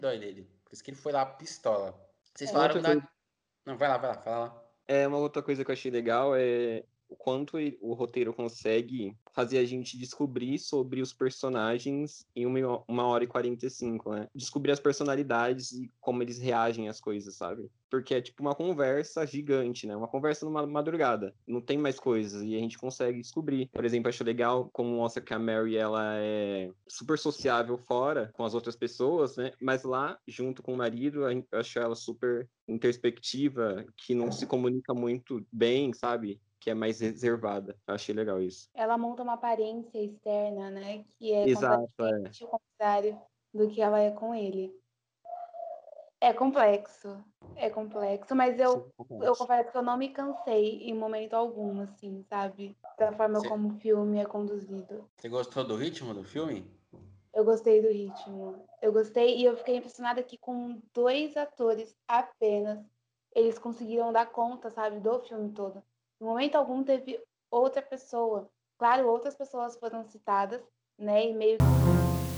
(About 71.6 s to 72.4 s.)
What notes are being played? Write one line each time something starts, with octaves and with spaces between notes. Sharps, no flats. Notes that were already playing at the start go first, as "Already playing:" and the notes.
Already playing: E2 C3
F3